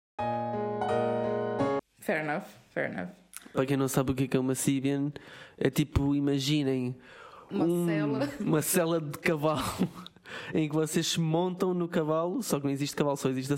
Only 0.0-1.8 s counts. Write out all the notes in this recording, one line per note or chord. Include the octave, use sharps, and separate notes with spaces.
A#2 D#5 G#5
G#3
F#5
A#2 A#4 D#5
G#3
C#3 G#4 C#5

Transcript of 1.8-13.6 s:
Fair enough, fair enough. Para quem não sabe o que é é uma Sibian, é tipo, imaginem Uma um- cela. uma cela de cavalo em que vocês se montam no cavalo, só que não existe cavalo, só existe a